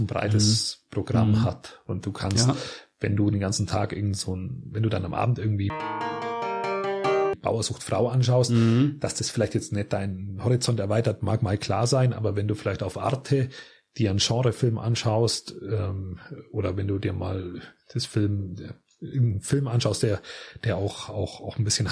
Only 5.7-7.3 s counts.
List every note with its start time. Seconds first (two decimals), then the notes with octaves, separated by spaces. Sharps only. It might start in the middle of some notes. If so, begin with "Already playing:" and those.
Already playing: D#3
5.80 A2
6.01 A#3
6.22 A#3
6.42 G3
6.64 G3
6.84 G3
7.04 D#3 G4